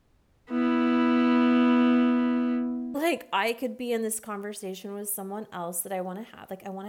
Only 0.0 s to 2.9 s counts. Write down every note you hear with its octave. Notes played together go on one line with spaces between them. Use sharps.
B3 E4